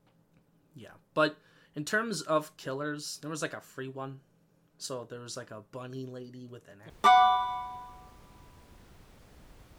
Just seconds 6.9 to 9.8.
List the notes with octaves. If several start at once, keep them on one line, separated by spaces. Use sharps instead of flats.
F#5 B5 D6